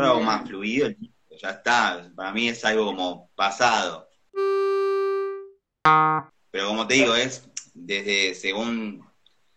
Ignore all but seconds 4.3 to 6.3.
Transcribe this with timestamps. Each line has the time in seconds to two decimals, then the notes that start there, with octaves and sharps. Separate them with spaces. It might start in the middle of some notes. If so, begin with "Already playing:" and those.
4.36 G4
5.85 D#3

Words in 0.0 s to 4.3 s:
lo hago más fluido, ya está, para mí es algo como pasado.